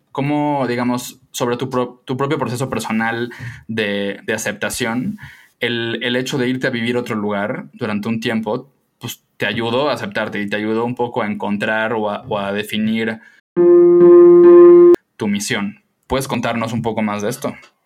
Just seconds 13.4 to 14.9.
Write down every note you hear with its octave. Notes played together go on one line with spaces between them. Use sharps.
F3
F3
F3